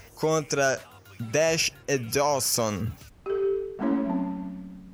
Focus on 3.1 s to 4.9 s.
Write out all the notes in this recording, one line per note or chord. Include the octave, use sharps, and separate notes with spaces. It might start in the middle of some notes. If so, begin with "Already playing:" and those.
G4 A4
G3 A3 A#3 C#4 E4 C#5
F#3 C4